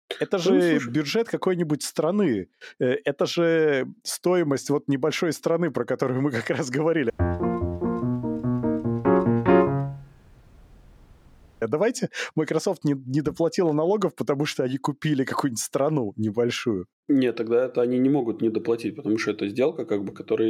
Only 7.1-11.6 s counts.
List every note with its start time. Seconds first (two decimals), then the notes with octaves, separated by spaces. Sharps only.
7.19 F2
7.40 F3 A#3 F4
7.61 F2
7.81 F3 A#3 F4
8.02 B2
8.23 A#3 D#4
8.44 B2
8.63 A#3 D#4
8.84 A#2
9.05 F#3 C#4 F4 G#4
9.26 A#2
9.46 F#3 C#4 F4 G#4
9.67 C#3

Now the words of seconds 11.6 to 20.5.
А давайте Microsoft не, не доплатила налогов, потому что они купили какую-нибудь страну небольшую. Нет, тогда это они не могут не доплатить, потому что это сделка, как бы, которая